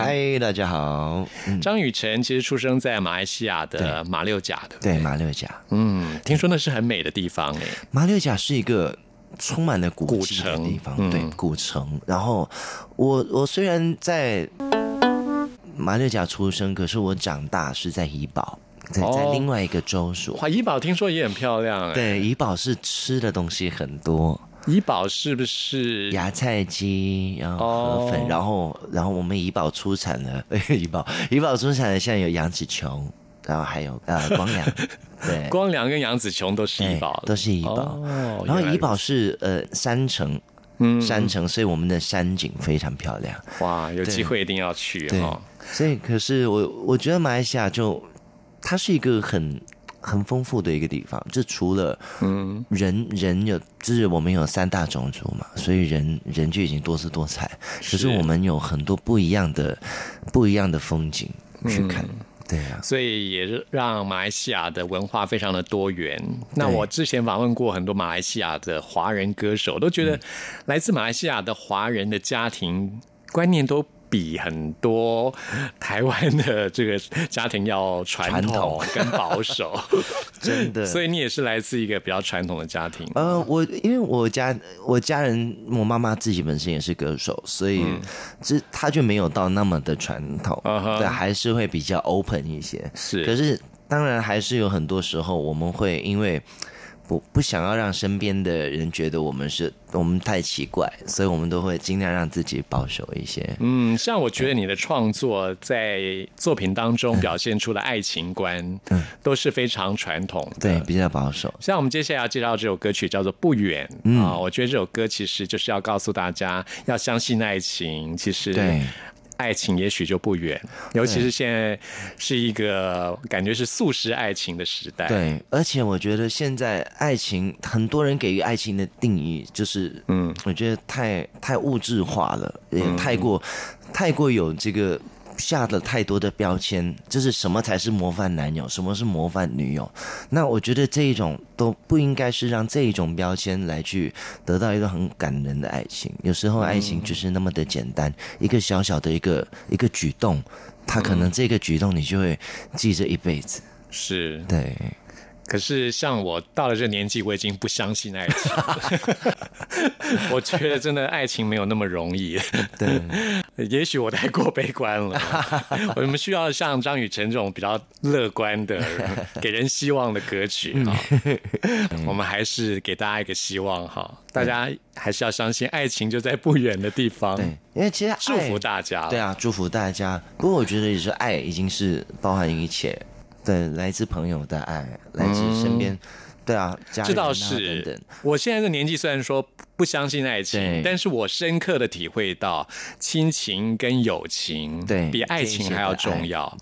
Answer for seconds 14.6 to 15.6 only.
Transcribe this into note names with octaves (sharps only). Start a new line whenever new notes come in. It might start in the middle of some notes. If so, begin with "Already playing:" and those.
Already playing: C#4
A3
B3 D4
D4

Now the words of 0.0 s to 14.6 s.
嗨，大家好。嗯，张雨晨其实出生在马来西亚的马六甲，对不对？马六甲，嗯，听说那是很美的地方哎。马六甲是一个充满了古古迹的城地方，嗯对，古城。然后我我虽然在